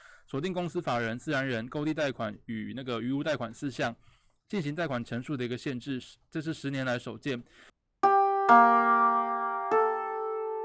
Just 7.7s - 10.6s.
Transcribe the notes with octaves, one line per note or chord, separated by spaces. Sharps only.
G4
A#3
A4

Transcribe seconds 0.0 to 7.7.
锁定公司法人、自然人购地贷款与那个余屋贷款四项，进行贷款成数的一个限制，这是十年来首见。